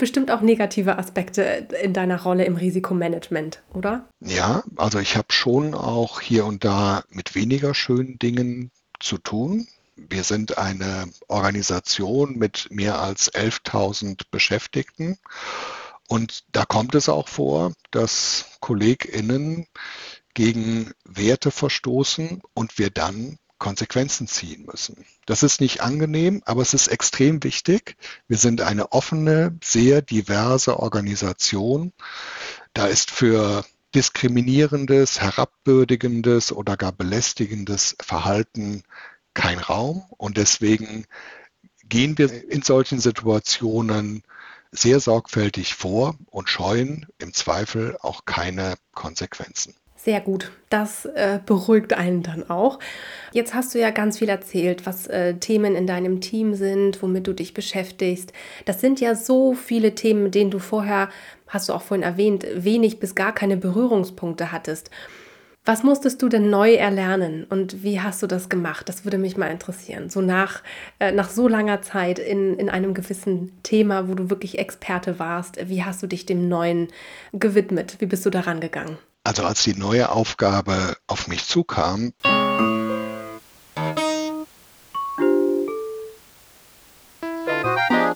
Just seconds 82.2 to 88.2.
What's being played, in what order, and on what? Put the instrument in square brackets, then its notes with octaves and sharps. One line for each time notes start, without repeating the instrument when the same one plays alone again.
[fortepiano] C3 G#3 [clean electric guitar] C#5
[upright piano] A2 [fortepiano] D#6
[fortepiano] C5
[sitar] D#2
D#4
[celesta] C#6
D4 F4 G4 C5
A4
[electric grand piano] E4
[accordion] D3 [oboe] F4 [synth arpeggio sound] B4 D#5 A5
[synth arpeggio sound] A#2 [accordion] F#4 C5 [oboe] D#6
[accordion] F5 A#5 [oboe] G5
[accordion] F3 D4 G#4 [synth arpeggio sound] B3 F4 [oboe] G4 [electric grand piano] D#5 A#5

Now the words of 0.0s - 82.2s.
bestimmt auch negative Aspekte in deiner Rolle im Risikomanagement, oder? Ja, also ich habe schon auch hier und da mit weniger schönen Dingen zu tun. Wir sind eine Organisation mit mehr als 11.000 Beschäftigten. Und da kommt es auch vor, dass KollegInnen gegen Werte verstoßen und wir dann Konsequenzen ziehen müssen. Das ist nicht angenehm, aber es ist extrem wichtig. Wir sind eine offene, sehr diverse Organisation. Da ist für diskriminierendes, herabwürdigendes oder gar belästigendes Verhalten kein Raum und deswegen gehen wir in solchen Situationen sehr sorgfältig vor und scheuen im Zweifel auch keine Konsequenzen. Sehr gut. Das äh, beruhigt einen dann auch. Jetzt hast du ja ganz viel erzählt, was äh, Themen in deinem Team sind, womit du dich beschäftigst. Das sind ja so viele Themen, mit denen du vorher, hast du auch vorhin erwähnt, wenig bis gar keine Berührungspunkte hattest. Was musstest du denn neu erlernen und wie hast du das gemacht? Das würde mich mal interessieren. So nach, äh, nach so langer Zeit in, in einem gewissen Thema, wo du wirklich Experte warst, wie hast du dich dem Neuen gewidmet? Wie bist du daran gegangen? Also als die neue Aufgabe auf mich zukam,